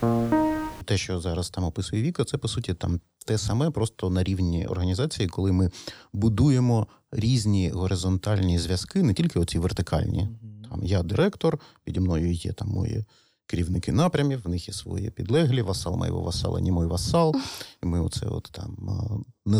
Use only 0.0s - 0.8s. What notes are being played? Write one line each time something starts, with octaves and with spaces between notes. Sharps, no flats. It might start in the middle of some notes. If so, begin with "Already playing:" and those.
A#2
D#4